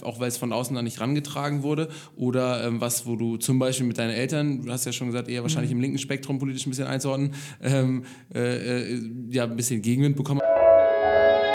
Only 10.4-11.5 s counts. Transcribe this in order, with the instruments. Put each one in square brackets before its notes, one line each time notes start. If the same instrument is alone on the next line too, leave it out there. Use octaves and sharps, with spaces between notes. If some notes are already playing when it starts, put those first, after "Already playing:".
Already playing: [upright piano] B4 C#5 E5
C#5 E5
[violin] G#4
[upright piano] F#5
C#5 E5